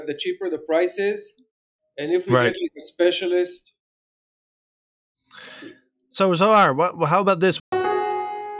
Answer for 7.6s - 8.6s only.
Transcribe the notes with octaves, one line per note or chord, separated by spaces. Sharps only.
F#4
G#4